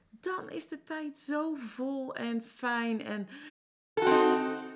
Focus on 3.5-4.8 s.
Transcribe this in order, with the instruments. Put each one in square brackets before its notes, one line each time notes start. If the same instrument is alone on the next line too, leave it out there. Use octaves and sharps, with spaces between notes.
[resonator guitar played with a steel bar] A4
F#4
C4
D#4